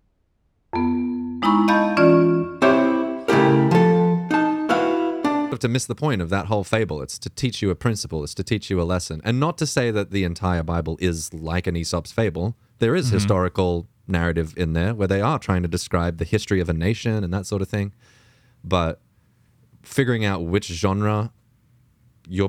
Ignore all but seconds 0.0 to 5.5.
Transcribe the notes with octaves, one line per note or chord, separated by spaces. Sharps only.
F2 B3
G#3 D#4 E4 A#5 B5 C#6
D#5 F5 A5 B5 G6 A6
E3 C#4 F4 D5 F6
C4 E4 G4 C5 C#5 E5
C#3 A3 E4 G4 A#4
F3 A4
D#4 A5
E4 F#4 B4 F5
D4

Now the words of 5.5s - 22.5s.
of to miss the point of that whole fable. It's to teach you a principle, it's to teach you a lesson. And not to say that the entire Bible is like an Aesop's fable. There is historical narrative in there where they are trying to describe the history of a nation and that sort of thing. But figuring out which genre your